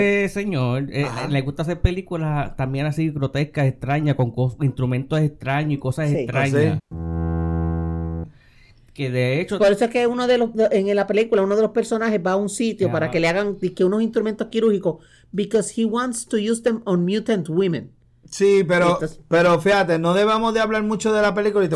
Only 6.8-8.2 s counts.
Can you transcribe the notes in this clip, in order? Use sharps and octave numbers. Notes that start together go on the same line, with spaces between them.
E2